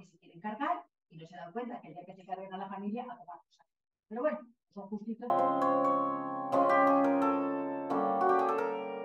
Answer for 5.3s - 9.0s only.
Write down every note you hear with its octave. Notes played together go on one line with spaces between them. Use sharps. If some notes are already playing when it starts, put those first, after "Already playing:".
Already playing: C#3 F3 G#3 C4
C5
C#5
C#5
C#3 F3 G#3 C#4 G#4
G4
G#4
A#4
A4
D3 G3 A#3 C#4
F#4
G4
G#4
A4
A#4